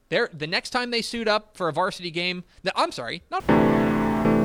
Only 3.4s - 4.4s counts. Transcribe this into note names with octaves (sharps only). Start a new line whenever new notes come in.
D2 C3 E3 A3 D4
C3 E3 A3 D4